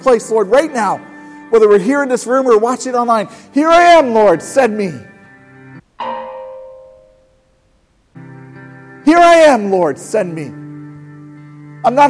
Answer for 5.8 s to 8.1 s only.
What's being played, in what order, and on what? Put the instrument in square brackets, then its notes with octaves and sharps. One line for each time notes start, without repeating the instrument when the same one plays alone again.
[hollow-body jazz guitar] C5 D5 D#5 G#5 A#5 B5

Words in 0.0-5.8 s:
place, Lord, right now whether we're here in this room or watching online, here I am, Lord, send me.